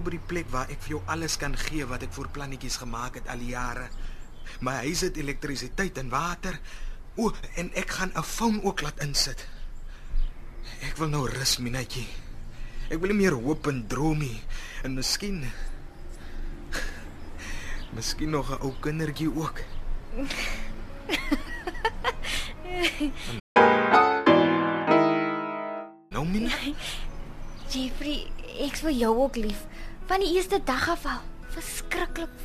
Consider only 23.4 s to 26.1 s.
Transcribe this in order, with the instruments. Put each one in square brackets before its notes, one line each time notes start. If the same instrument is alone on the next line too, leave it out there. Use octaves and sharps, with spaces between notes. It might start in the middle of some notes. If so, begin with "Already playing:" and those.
[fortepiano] A#1 G#3 G4 A#4 B4 G#5
C#2 A4 F#5 D#6
G#1 B2 E3 D5 C6
D#3 G#3 E4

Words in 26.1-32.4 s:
nou Mina? Jeffrey, ek vir jou ook lief. Van die eerste dag af al. Verskriklik,